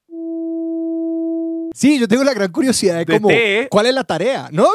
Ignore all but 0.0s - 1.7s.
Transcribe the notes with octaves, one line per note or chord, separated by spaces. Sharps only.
E4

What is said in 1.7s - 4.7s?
Sí, yo tengo la gran curiosidad de De cómo, té. cuál es la tarea, ¿no?